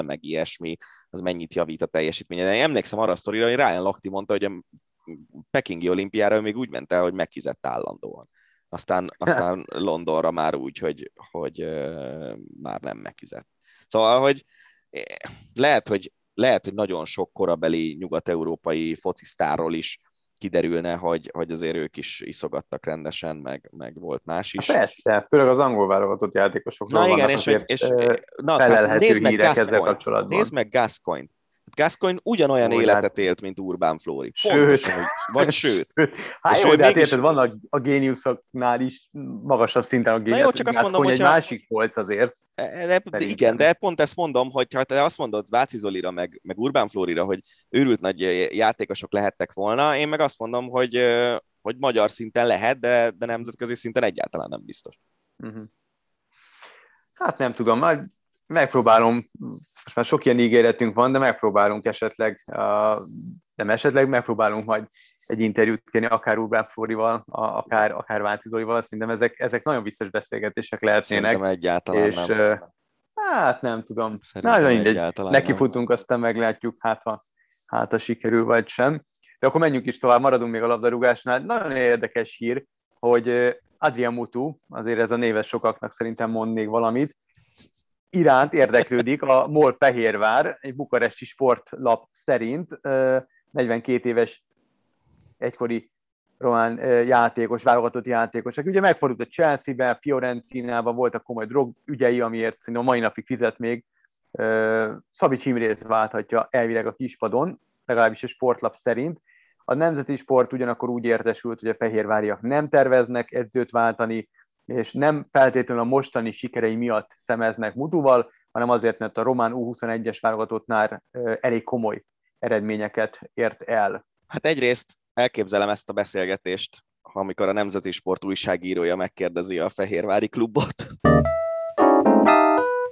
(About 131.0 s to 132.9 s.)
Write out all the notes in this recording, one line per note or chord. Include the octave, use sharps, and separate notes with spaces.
D#2 C#3 A#3 D5 D#5
E5
C#4 D#4 E4 F#4 G#4 D5
G#3 A3 C4 C#4 D#4 F4
D#4 G4 E5 F5 A5 D#6
B4